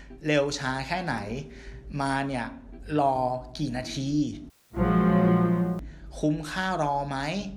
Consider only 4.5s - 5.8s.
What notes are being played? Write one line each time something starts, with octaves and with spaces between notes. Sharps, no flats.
A#1 F3 F#3 G#3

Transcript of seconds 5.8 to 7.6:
คุ้มค่ารอไหม